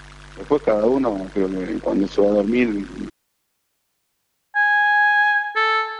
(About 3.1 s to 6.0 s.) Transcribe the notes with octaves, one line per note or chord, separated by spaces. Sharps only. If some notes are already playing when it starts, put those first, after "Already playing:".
G#5
A4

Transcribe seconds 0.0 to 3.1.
Después cada uno, creo que cuando se va a dormir,